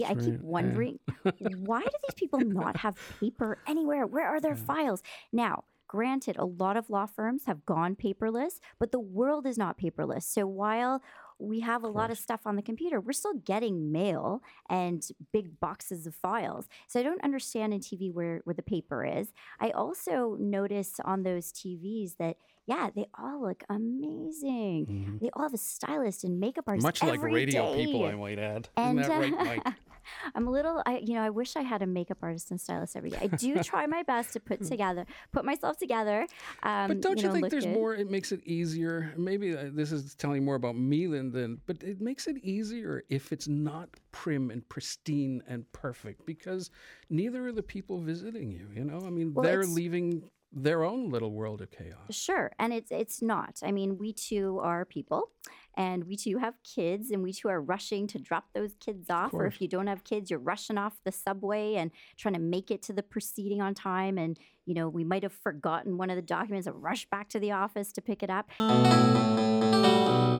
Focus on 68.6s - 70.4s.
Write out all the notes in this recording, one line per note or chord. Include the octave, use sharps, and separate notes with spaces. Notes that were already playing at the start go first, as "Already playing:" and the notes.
Already playing: A3
B2
F#4
A2 E4
A2
A2
A2
G4
G3 F#4
B1